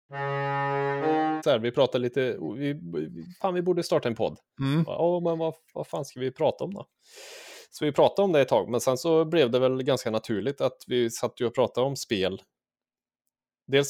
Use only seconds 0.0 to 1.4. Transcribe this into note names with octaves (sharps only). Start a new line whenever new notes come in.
C#3
D#3